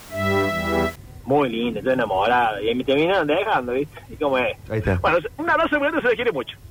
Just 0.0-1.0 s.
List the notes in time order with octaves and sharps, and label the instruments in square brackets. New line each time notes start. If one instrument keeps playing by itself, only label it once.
[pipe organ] G2 G3 E5
E2 E3 G3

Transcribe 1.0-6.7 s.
Muy linda, estoy enamorada. Y me terminaron dejando, ¿viste? ¿Y cómo es? Ahí está. Bueno, un abrazo grande, se le quiere mucho.